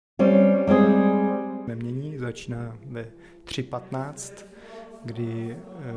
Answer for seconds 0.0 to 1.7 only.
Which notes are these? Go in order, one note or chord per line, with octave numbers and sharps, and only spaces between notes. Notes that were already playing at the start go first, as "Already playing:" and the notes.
G3 C4 C#4
G3 G#3 C4 G#4